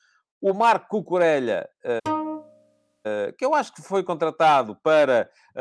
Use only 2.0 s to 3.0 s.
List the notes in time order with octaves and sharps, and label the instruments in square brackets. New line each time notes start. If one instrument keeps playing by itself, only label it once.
[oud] D#4